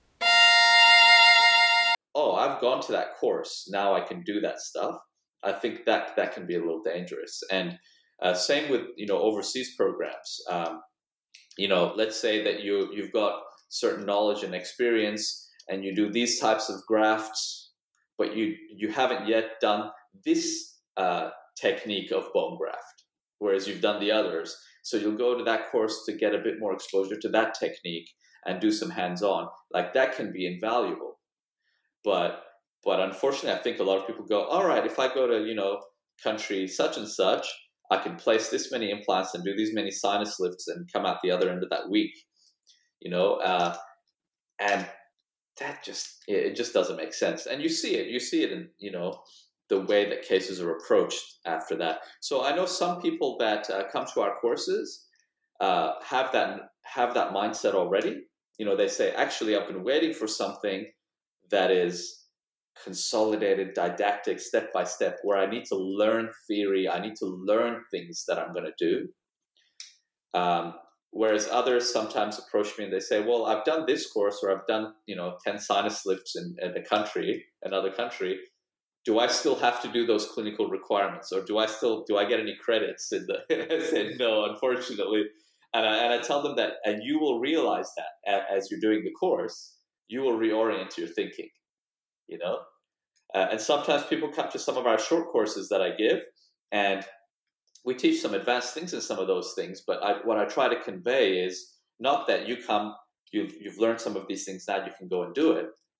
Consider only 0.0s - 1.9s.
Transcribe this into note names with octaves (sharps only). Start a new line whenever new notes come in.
F5 A#5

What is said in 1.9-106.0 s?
oh I've gone to that course now I can do that stuff. I think that that can be a little dangerous. And uh, same with you know overseas programs. Um, you know, let's say that you you've got certain knowledge and experience and you do these types of grafts, but you you haven't yet done this uh, technique of bone graft, whereas you've done the others. So you'll go to that course to get a bit more exposure to that technique and do some hands-on. Like that can be invaluable. But but unfortunately, I think a lot of people go, all right, if I go to you know country such and such, I can place this many implants and do these many sinus lifts and come out the other end of that week you know, uh, and that just it just doesn't make sense. And you see it, you see it in you know the way that cases are approached after that. So I know some people that uh, come to our courses uh, have that have that mindset already. You know, they say, actually, I've been waiting for something that is consolidated, didactic, step by step, where I need to learn theory, I need to learn things that I'm going to do. Um, Whereas others sometimes approach me and they say, "Well, I've done this course, or I've done you know ten sinus lifts in, in a country, another country. Do I still have to do those clinical requirements, or do I still do I get any credits?" The I said, "No, unfortunately." And I, and I tell them that, and you will realize that as you're doing the course, you will reorient your thinking. You know, uh, and sometimes people come to some of our short courses that I give, and we teach some advanced things in some of those things, but I, what I try to convey is not that you come, you've, you've learned some of these things, now you can go and do it.